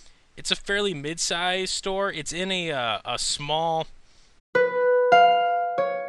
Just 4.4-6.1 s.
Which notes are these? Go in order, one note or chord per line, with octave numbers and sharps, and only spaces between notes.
B4
F5
C#5